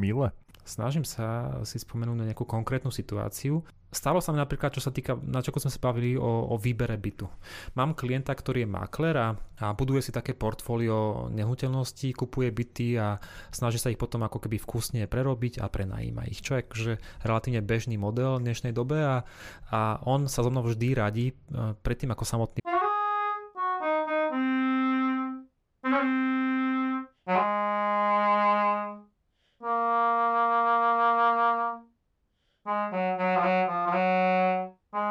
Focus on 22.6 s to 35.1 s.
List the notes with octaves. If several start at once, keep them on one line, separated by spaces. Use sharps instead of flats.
F4
F#4
G#4
F#4
D#4
D#4
C4
C4
C#4
C4
F#3
G#3
A#3
G#3
F#3
F#3
F3
F#3
F3
F3
F#3
G#3